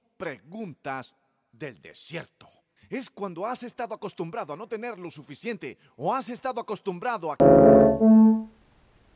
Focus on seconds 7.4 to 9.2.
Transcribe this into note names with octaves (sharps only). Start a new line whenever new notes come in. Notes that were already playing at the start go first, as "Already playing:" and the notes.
Already playing: D2 C#3 E3
A3
A3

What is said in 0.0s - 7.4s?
preguntas del desierto. Es cuando has estado acostumbrado a no tener lo suficiente o has estado acostumbrado a